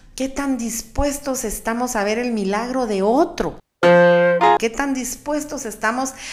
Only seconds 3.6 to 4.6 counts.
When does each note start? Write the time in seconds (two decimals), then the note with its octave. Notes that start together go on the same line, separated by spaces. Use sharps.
3.83 F3 C5
4.41 F4 G#4 A#5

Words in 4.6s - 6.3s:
¿Qué tan dispuestos estamos